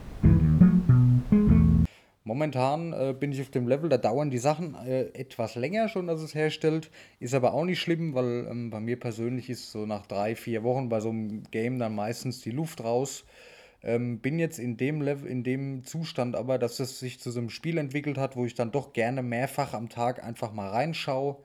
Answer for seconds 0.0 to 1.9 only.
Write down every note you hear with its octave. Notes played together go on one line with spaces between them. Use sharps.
F1 C#2 G#2 E3
D#2
F3 F#3 A3
B2
G#3
B1 E2 A3